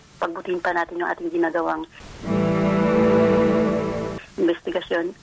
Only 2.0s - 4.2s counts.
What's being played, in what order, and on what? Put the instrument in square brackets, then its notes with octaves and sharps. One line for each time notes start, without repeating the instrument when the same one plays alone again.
[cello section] A2 E3 G3 A3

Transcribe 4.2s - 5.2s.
investigasyon.